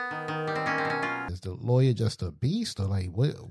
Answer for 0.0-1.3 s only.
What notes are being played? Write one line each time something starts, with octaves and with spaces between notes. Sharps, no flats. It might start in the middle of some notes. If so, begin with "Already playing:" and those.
Already playing: B3
D#3
D#3
G3
C4
A#3 C#4
C4
B2 C#4
F#3 F4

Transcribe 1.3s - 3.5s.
Is the lawyer just a beast, or like what?